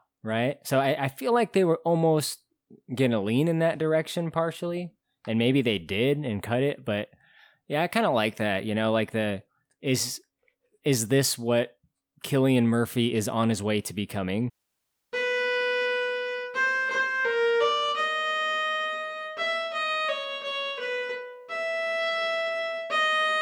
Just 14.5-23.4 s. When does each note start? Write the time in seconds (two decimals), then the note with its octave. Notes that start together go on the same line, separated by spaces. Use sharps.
15.13 B4
16.55 C5
16.90 C5
17.25 A#4
17.61 D5
17.97 D#5
19.37 E5
19.73 D#5
20.09 C#5
20.44 C#5
20.79 B4
21.49 E5
22.90 D#5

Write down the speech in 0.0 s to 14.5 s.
right? So I, I feel like they were almost to lean in that direction partially, and maybe they did and cut it. But yeah, I kind of like that. You know, like the is is this what Cillian Murphy is on his way to becoming?